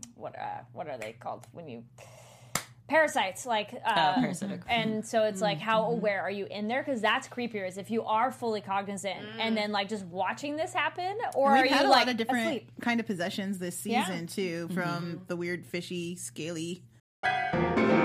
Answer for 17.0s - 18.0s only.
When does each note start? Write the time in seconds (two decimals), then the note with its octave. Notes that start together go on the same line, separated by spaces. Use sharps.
17.23 F5 F#5 G6 G#6 B6 D#7
17.53 E1 F3 A#3
17.76 A#2 G3 A3 C5 A6 C#7
17.89 D#3 F3 F#3 A#3 C4 E4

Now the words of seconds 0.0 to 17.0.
what uh, what are they called when you parasites like uh, parasitic. and so it's like how aware are you in there because that's creepier is if you are fully cognizant and then like just watching this happen or We've are had you a like lot of different asleep? kind of possessions this Yeah. season too, from the weird fishy, scaly